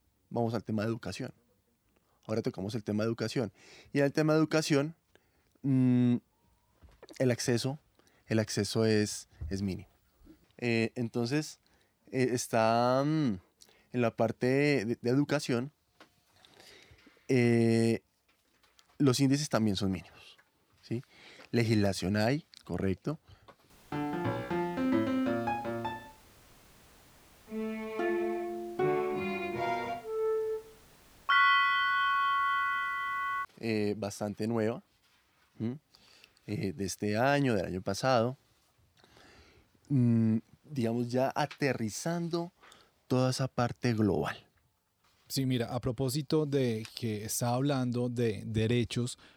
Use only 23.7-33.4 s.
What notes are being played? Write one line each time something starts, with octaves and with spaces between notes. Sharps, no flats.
D3
F3
B1
F3
C4
A2
C4
A#2
G#5
A#2
A5
A3
F4
D3 A3 F#4
G2 F4
B2 A#4 F5
A4
C#6 F6 F#6 B6